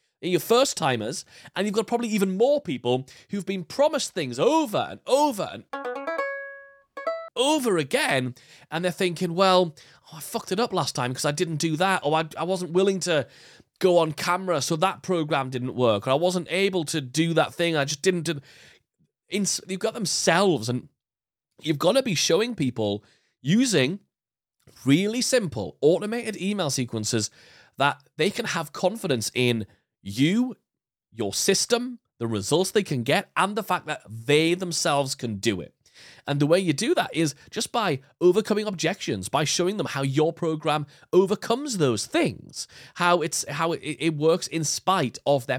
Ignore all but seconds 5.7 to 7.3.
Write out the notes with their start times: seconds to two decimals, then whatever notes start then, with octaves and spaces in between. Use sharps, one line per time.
5.73 C#4
5.85 B3
5.95 C#4
6.07 E4
6.18 C#5
6.97 C#5
7.07 E5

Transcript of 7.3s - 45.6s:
over again, and they're thinking, well, oh, I fucked it up last time because I didn't do that, or I, I wasn't willing to go on camera, so that program didn't work, or I wasn't able to do that thing, I just didn't. In, you've got themselves, and you've got to be showing people using really simple automated email sequences that they can have confidence in you, your system, the results they can get, and the fact that they themselves can do it. And the way you do that is just by overcoming objections, by showing them how your program overcomes those things, how it's how it, it works in spite of their